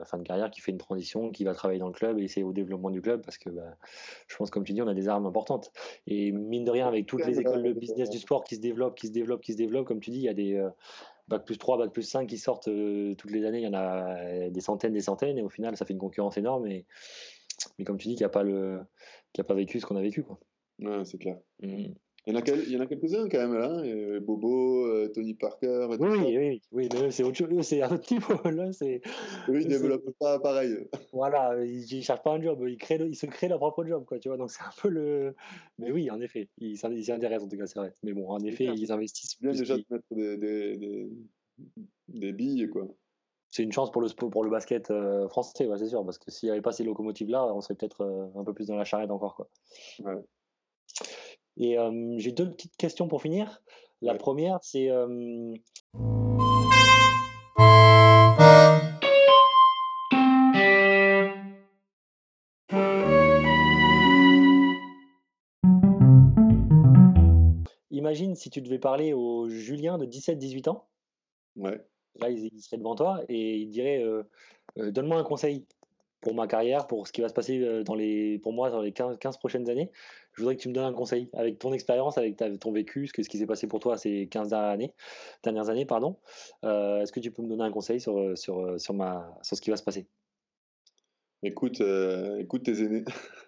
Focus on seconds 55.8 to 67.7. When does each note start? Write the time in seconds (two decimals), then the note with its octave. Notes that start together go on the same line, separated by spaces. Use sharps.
55.96 A1 B3
56.39 C6
56.70 C5
57.58 A2 E4 A4 C6
58.38 D#3 A#3 D4 D#4
59.03 C#5
59.29 C6
60.12 C4
60.54 G3
62.71 G3 A4
63.04 D#2 C#5
63.47 F#3 B5
64.05 C#4
65.64 F#3
65.83 G3
66.01 C3
66.18 G1
66.37 A3
66.50 G#1
66.71 D#3
66.84 C3
66.96 F#3
67.16 E2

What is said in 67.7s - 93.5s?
imagine si tu devais parler au Julien de 17-18 ans. Ouais. Là, il, il, serait devant toi et il dirait euh, Donne-moi un conseil pour ma carrière, pour ce qui va se passer dans les, pour moi dans les 15, 15, prochaines années. Je voudrais que tu me donnes un conseil avec ton expérience, avec ta, ton vécu, ce, que, ce qui s'est passé pour toi ces 15 dernières années. Dernières années pardon. Est-ce que tu peux me donner un conseil sur, sur, sur, ma, sur ce qui va se passer? Écoute, euh, écoute tes aînés.